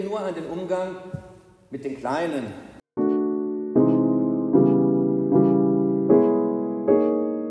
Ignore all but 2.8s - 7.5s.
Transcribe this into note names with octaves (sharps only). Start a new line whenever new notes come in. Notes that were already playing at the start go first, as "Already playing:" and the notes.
A3 D4 F#4
C3 E3 G#3 C4 D#4
C#3 E3 G3 B3
C#3 E3 G3
G#3 B3 E4 G#4 C#5
A#3 D#4 G#4 C#5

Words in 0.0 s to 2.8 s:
nur an den Umgang mit den Kleinen